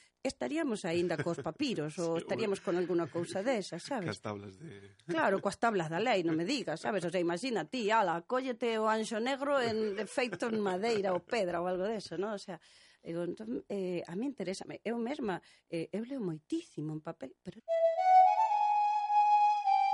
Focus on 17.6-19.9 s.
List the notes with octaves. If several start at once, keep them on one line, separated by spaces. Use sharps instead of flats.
E5
E5
F#5
G#5
A5
G#5
G#5
G5